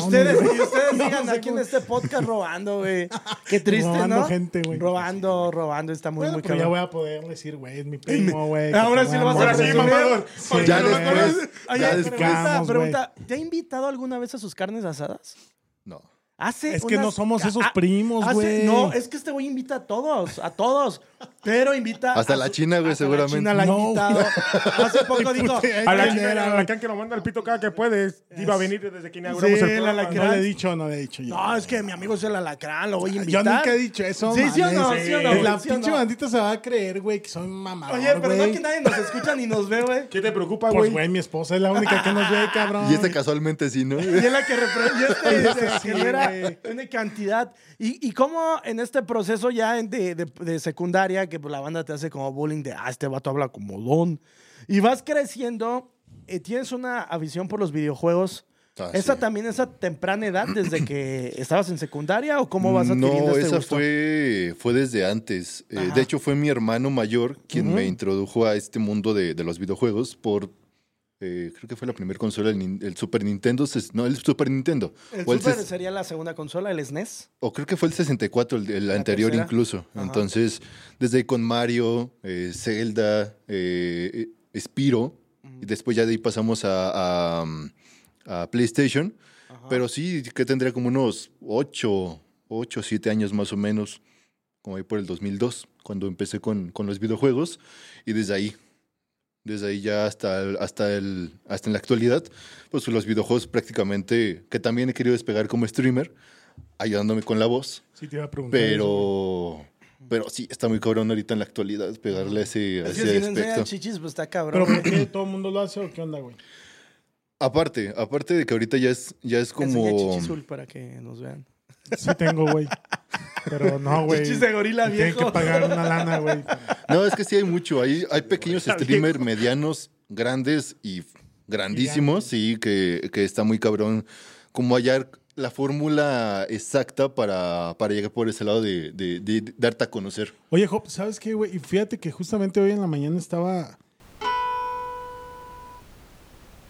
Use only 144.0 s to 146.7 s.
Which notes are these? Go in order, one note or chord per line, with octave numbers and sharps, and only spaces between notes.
A4 B4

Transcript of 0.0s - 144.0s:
ustedes, y ustedes No digan sé aquí en este podcast robando, güey. Qué triste, Robando ¿no? gente, güey. Robando, robando, está muy, Bueno, muy pero ya cabrón. voy a poder decir, güey, es mi primo, güey. Ahora sí lo vas a Ahora sí, mamador. Sí, Ya después, Oye, ya pregunta, después. pregunta, ¿te ha invitado alguna vez a sus carnes asadas? No. Hace Es que unas- no somos esos ah, primos, hace- güey. No, es que este güey invita a todos, a todos. Pero invita. Hasta a la su- China, güey, hasta seguramente. La China la ha No, invitado. Hace poco dijo. A la, ¿Quién era, a la can que lo manda el pito cada que puede. Iba a venir desde que inauguramos Sí, el la. No le he dicho, no le he dicho. yo. No, es que mi amigo es el alacrán, lo voy a Yo invitar. nunca he dicho eso. Sí, sí o no, sí o no, La pinche no. bandita se va a creer, güey, que soy mamador, Oye, pero no que nadie nos escucha ni nos ve, güey. ¿Qué te preocupa, Pues, güey? güey, mi esposa es la única que nos ve, cabrón. Y este casualmente sí, ¿no? Y es la que repre- güey. una cantidad. Y, y cómo en este proceso ya de, de- de secundaria, que pues, la banda te hace como bullying de, ah, este vato habla como don. Y vas creciendo, eh, tienes una afición por los videojuegos. Ah, ¿Esa sí. también, esa temprana edad, desde que estabas en secundaria o cómo vas adquiriendo No, este esa gusto? fue, fue desde antes. Eh, de hecho, fue mi hermano mayor quien me introdujo a este mundo de, de los videojuegos por. Eh, creo que fue la primera consola, el, Super Nintendo. No, el Super Nintendo. El o, Super sería la segunda consola, el E SNES. o creo que fue el 64, el, el anterior tercera. incluso. Ajá. Entonces, desde ahí con Mario, eh, Zelda, eh, eh, Spiro. Y después ya de ahí pasamos a, a, a PlayStation. Pero sí, que tendría como unos 8, 8, 7 años más o menos, como ahí por el 2002, cuando empecé con, con los videojuegos. Y desde ahí, desde ahí ya hasta, el- hasta, el, hasta en la actualidad, pues los videojuegos prácticamente, que también he querido despegar como streamer, ayudándome con la voz. Sí, te iba a preguntar. eso, Pero, pero sí, está muy cabrón ahorita en la actualidad pegarle ese, Es que ese si no aspecto. chichis, pues está cabrón. ¿Pero por qué todo el mundo lo hace o qué onda, güey? Aparte, aparte de que ahorita ya es, ya es como... chichis, Zul, para que nos vean. Sí tengo, güey. Pero no, güey. Chichis de gorila Tienen viejo. que pagar una lana, güey. No, es que sí hay mucho. Hay, hay pequeños streamers medianos, grandes y grandísimos, sí, que, que está muy cabrón. Como hallar la fórmula exacta para, para llegar por ese lado de, de- de darte a conocer. Oye, Job, ¿sabes qué, güey? Y fíjate que justamente hoy en la mañana estaba,